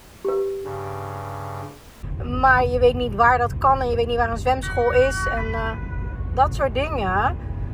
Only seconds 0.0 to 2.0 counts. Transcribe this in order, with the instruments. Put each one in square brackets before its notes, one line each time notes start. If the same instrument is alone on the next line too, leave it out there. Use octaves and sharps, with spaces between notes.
[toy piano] G4 B4
[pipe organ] G2 C#3